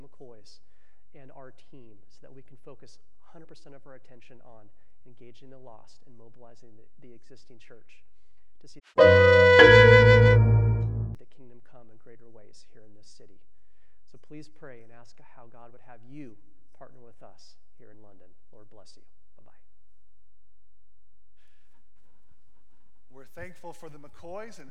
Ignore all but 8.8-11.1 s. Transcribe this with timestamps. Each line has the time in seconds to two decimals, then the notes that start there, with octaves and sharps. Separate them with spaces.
8.98 F#2 B4 C5 D#5
9.59 A1 A#2 A#4 G#6 F#7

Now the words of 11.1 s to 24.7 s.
the kingdom come in greater ways here in this city. So please pray and ask how God would have you partner with us here in London. Lord bless you. We're thankful for the McCoys and